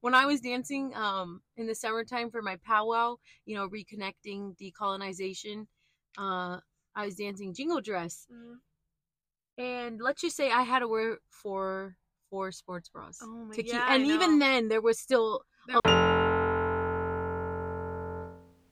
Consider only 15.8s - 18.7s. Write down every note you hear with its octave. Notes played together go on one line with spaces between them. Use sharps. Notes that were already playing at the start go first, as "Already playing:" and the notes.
F1 F7